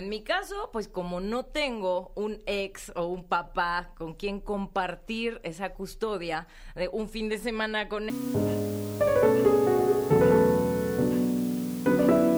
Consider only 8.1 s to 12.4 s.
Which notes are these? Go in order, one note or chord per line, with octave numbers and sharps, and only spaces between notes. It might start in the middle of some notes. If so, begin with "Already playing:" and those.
Already playing: C#3 B3 C#4
G#2 G#3 D4
D5
C#5
B4
B2 A3 C#4 A4
G#4
F#4
F#4
G#4
E2 B2 F#3 A3 C#4 A4
B4
A3 A4
B2 F#3 B3 D4
D3 F#3 B3 C#4 B4
D5
E4 E5